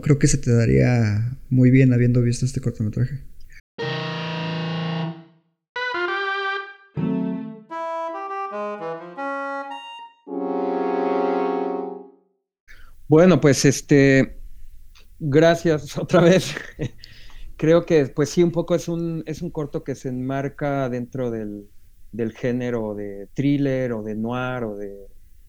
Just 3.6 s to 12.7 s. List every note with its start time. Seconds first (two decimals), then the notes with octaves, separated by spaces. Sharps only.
3.79 E3 A#4
5.76 B4
5.94 F4
6.08 G4
6.97 D#3 F#3 A3 C4
7.71 E4
8.14 G4
8.29 G4
8.52 G#3
8.80 E3
8.99 F3
9.17 C#4
9.70 A#5
10.29 F#3 C4 C#4 F4 G4 G#4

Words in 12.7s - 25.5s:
Bueno, pues este, gracias otra vez. Creo que pues sí, un poco es un, es un corto que se enmarca dentro del, del género de thriller o de noir o de